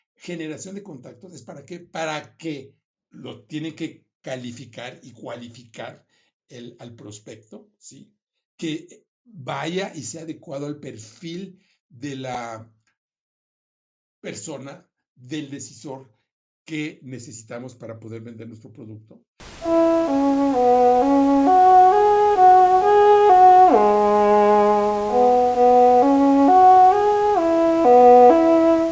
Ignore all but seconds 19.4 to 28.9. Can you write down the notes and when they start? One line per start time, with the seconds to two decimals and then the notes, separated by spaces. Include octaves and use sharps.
19.65 E4
20.10 C#4
20.55 B3
21.02 C#4
21.47 F#4
21.93 G#4
22.38 F#4
22.84 G#4
23.29 F#4
23.75 G#3
25.11 B3
25.57 B3
26.02 C#4
26.48 F#4
26.94 G#4
27.38 E4
27.84 B3
28.30 E4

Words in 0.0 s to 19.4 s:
generación de contactos es para qué? Para que lo tienen que calificar y cualificar al prospecto. Que vaya y sea adecuado al perfil de la persona, del decisor que necesitamos para poder vender nuestro producto.